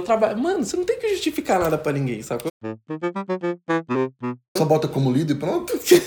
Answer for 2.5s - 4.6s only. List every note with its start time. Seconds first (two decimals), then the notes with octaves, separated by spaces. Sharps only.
2.63 A2
2.90 D#3
3.03 F3
3.16 G3
3.29 F#3
3.42 F3
3.69 E3
3.90 B2
3.96 C3
4.22 B2